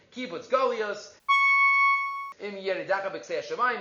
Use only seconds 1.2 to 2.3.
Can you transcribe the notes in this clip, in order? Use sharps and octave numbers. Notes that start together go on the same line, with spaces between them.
C#6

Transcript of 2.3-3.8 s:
Im yeridacha b'ksei Hashemayim.